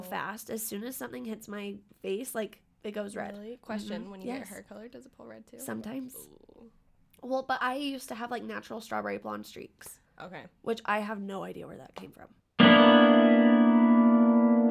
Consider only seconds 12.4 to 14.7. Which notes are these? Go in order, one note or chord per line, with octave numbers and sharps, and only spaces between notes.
A#3 B3 D4 E4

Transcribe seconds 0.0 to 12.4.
fast. As soon as something hits my face, like it goes red. Really? Question: When you get Yes. your hair colored, does it pull red too? Sometimes. Ooh. Well, but I used to have like natural strawberry blonde streaks, Okay. which I have no idea where that came from.